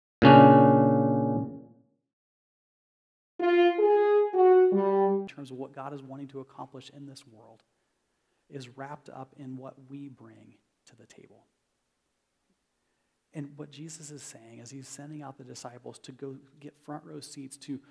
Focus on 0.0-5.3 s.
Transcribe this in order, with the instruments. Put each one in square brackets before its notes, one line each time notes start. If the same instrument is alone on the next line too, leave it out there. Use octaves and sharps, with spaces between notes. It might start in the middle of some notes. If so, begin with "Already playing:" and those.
[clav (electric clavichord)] A#2 C#3 C#4 D4
[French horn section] F4
G#4
F#4
G3